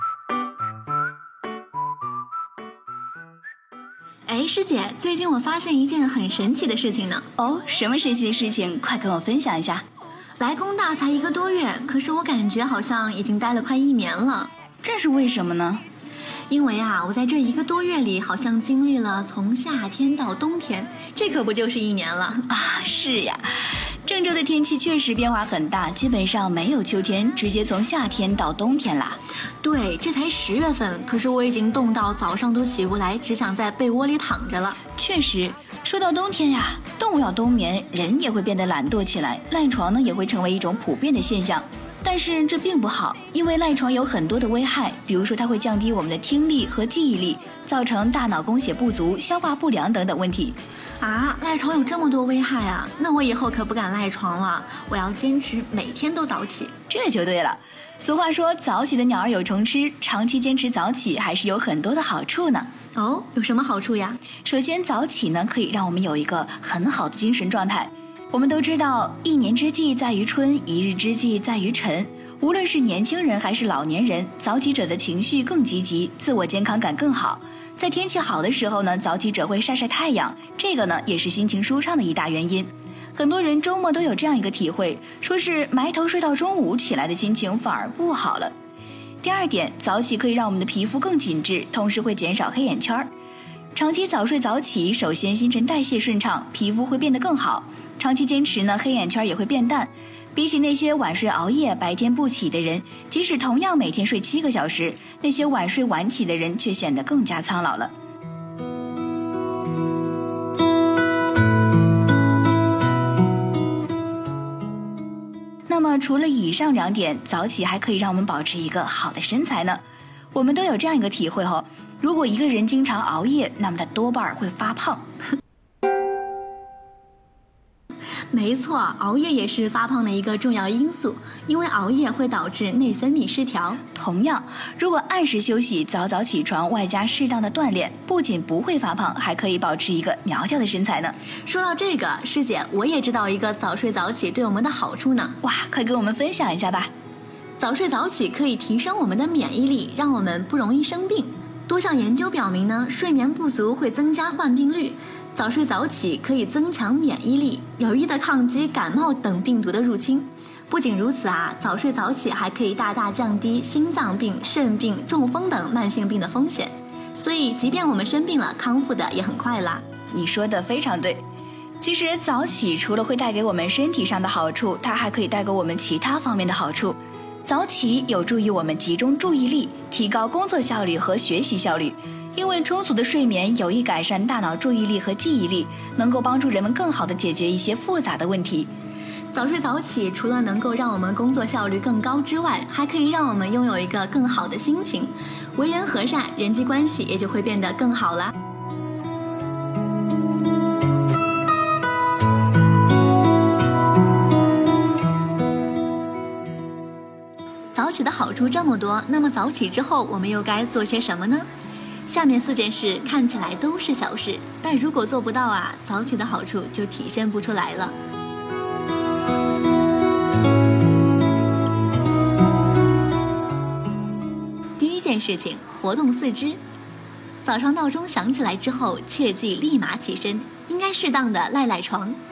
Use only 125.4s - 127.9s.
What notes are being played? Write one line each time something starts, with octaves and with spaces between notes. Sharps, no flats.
G4 A#4 C5 F#5